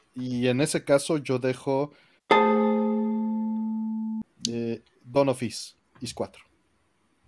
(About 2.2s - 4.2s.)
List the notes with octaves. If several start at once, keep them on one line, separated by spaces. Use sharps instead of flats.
A3 G#4 C5 A5